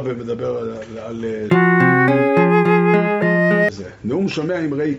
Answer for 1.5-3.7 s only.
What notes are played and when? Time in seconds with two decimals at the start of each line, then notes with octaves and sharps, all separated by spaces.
1.51 F3 F#4
1.80 C3
2.08 C#4 G#4
2.37 F3
2.65 F3
2.94 G#3
3.22 F3 D#5
3.51 G#3